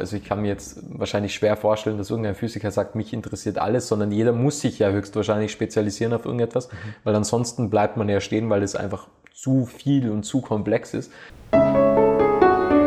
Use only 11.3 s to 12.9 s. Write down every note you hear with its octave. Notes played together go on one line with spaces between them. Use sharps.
C#3 G#3 E5
C#5
A4
G#4
F#4
D4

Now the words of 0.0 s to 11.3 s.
Also ich kann mir jetzt wahrscheinlich schwer vorstellen, dass irgendein Physiker sagt, mich interessiert alles, sondern jeder muss sich ja höchstwahrscheinlich spezialisieren auf irgendetwas, mhm. weil ansonsten bleibt man ja stehen, weil es einfach zu viel und zu komplex ist.